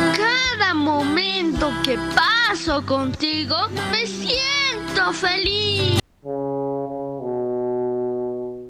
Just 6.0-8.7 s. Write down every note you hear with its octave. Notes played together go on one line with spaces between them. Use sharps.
C#3
C#3
B2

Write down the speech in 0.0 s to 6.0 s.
Cada momento que paso contigo me siento feliz.